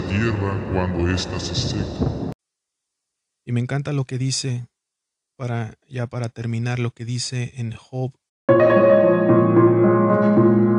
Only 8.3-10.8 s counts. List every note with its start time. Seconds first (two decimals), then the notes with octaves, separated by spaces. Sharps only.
8.49 A#2 C#5
8.60 D#5
8.70 C#5
8.76 G#3
8.89 D#5
9.02 F3
9.29 A#2
9.57 A#2
9.84 G#3
10.10 G#3
10.37 A#2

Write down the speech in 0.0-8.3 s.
tierra cuando ésta se seca. Y me encanta lo que dice, para ya para terminar, lo que dice en Job